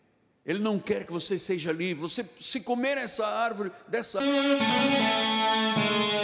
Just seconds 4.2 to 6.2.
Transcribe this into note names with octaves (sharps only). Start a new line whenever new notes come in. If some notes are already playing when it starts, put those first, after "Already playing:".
Already playing: C#4
A3
B3
C#4
C#4
A3
G#3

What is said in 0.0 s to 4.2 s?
Ele não quer que você seja livre. Você, se comer essa árvore, dessa